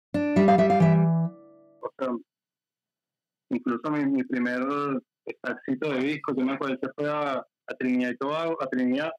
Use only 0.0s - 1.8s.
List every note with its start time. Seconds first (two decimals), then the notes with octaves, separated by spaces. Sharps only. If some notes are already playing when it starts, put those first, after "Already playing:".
0.14 D4
0.36 G3 E5
0.48 F5
0.58 G3 E5
0.70 F5
0.80 E3 E5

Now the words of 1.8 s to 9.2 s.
O sea, incluso mi, mi primer stackcito de disco, que me acuerdo, se fue a, a Trinidad y Tobago, a Trinidad